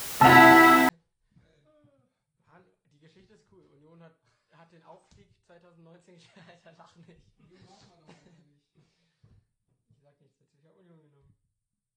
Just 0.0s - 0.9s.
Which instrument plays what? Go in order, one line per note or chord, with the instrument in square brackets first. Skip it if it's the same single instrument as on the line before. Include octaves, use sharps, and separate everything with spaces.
[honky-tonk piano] C3 F#5 [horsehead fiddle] E4 E5 [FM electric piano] A5 E6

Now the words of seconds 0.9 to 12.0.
Geil. Han- Die Geschichte ist cool. Union hat, hat den Aufstieg 2019 geschafft. Alter, lach nicht. Union braucht man doch eigentlich. Ich sag nichts dazu. Ich habe Union genommen.